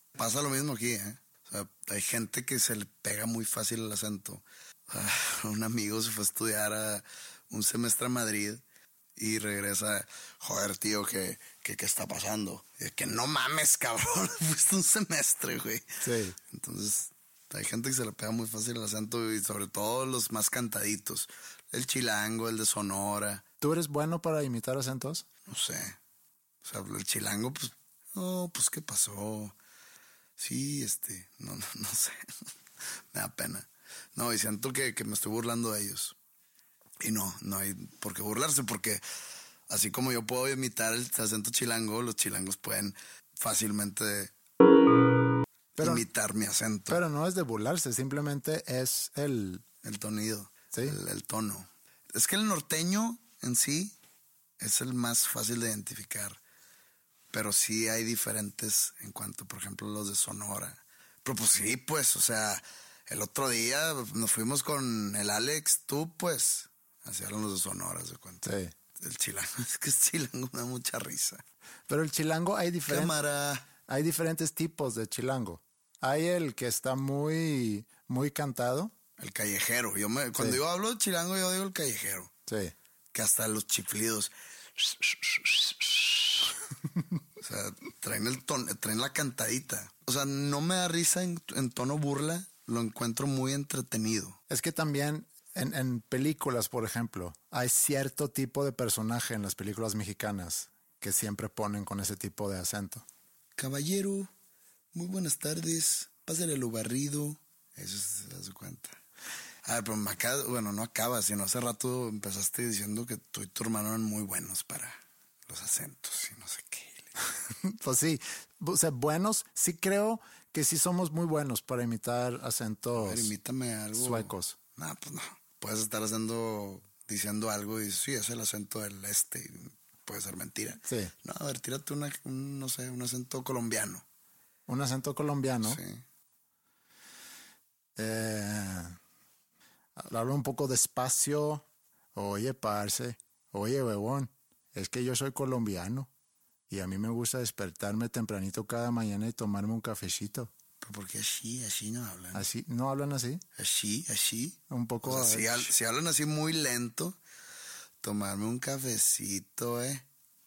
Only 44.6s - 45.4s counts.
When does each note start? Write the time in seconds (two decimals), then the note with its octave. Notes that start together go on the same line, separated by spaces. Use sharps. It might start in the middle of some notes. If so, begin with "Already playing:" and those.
Already playing: F#3 C#4 E4 G#4 A#4 B4
44.87 B2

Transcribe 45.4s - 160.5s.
Pero- imitar mi acento. Pero no es de burlarse, simplemente es el... El tonido. Sí. El, el tono. Es que el norteño en sí es el más fácil de identificar. Pero sí hay diferentes en cuanto, por ejemplo, los de Sonora. Pero pues sí, pues, o sea, el otro día nos fuimos con el Alex, tú, pues, así eran los de Sonora, se cuenta. Sí. El chilango, es que es chilango, me da mucha risa. Pero el chilango hay diferentes... Cámara. Hay diferentes tipos de chilango. Hay el que está muy, muy cantado. El callejero. Yo me, cuando Sí. yo hablo de chilango, yo digo el callejero. Sí. que hasta los chiflidos. O sea, traen, el ton- traen la cantadita. O sea, no me da risa en, en tono burla, lo encuentro muy entretenido. Es que también en, en películas, por ejemplo, hay cierto tipo de personaje en las películas mexicanas que siempre ponen con ese tipo de acento. Caballero, muy buenas tardes, pásale lo barrido. Eso se da su cuenta. A ver, pero me acaba, bueno, no acaba, sino hace rato empezaste diciendo que tú y tu hermano eran muy buenos para los acentos y no sé qué. pues sí, o sea, buenos, sí creo que sí somos muy buenos para imitar acentos A ver, imítame algo. suecos. No, pues no. Puedes estar haciendo, diciendo algo y sí, es el acento del este. y puede ser mentira. Sí. No, a ver, tírate una, un, no sé, un acento colombiano. Un acento colombiano. Sí. Eh, hablo un poco despacio. Oye, parce. Oye, huevón. Es que yo soy colombiano. Y a mí me gusta despertarme tempranito cada mañana y tomarme un cafecito. Pero porque así, así no hablan. ¿Así? ¿No hablan así? Así, así. Un poco... O sea, si, hablan así muy lento, tomarme un cafecito, ¿eh?